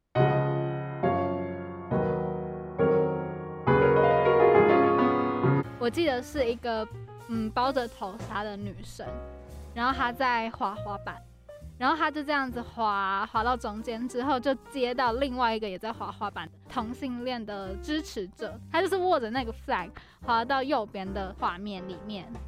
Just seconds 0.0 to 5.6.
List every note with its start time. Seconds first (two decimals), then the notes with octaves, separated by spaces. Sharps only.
0.15 C#2 C#3 F3 D#5 F#5
1.03 F#2 F3 C#5 F5
1.91 D#2 D#3 F#3 B4 D#5
2.78 F2 D#3 F#3 A#4 C#5
3.66 D#2 C#3 F#3 G#4 B4
3.81 A#4 C#5
3.96 B4 D#5
4.03 F5
4.10 B4 D#5
4.25 F#4 A#4
4.39 F4 G#4
4.54 G#2 F3 F4 G#4
4.69 C#4 F4
4.84 C#4
4.98 B3
5.43 C#3 F3